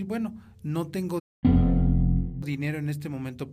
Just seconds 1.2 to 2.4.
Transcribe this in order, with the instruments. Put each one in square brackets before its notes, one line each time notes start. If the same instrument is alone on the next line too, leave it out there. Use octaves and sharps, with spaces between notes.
[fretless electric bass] F1 F2 B3 C4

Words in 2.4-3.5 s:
dinero en este momento